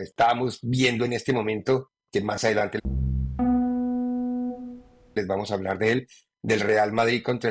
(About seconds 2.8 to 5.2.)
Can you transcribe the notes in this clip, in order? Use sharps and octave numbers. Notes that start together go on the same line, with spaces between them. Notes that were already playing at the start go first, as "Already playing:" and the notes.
C2
B3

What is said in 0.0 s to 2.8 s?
estábamos viendo en este momento, que más adelante